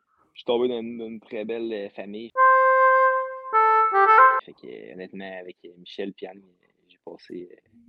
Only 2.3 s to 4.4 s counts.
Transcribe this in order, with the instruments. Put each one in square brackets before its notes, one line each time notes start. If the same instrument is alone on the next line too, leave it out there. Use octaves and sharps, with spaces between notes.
[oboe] C5
A4
G4
A4
C5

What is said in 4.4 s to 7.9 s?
Fait que, honnêtement, avec Michel j'ai passé. euh,